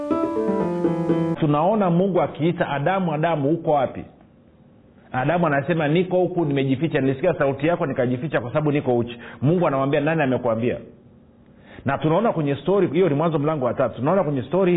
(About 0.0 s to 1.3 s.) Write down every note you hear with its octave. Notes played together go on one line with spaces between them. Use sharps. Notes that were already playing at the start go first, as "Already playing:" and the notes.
Already playing: D4
E4
E4
A3
G3
F3
E3
E3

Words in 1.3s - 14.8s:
tunaona mungu akiita adamu adamu huko wapi adamu anasema niko huku nimejificha. Nilisikia sauti yako nikajificha kwa sababu niko uchi. Mungu anamwambia nani amekwambia na tunaona kwenye stori hiyo ni mwanzo mlango wa tatu. Tunaona kwenye stori